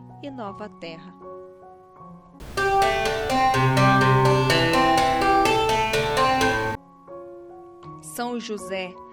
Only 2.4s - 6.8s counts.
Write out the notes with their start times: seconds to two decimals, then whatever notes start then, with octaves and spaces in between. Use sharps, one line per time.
2.57 G4
2.82 A3
3.05 D3
3.30 C4
3.54 C3
3.77 G3
4.01 C3
4.25 D4
4.50 E3
4.73 C4
4.98 E3
5.21 G4
5.45 A4
5.69 A3
5.93 D3
6.17 C4
6.41 A2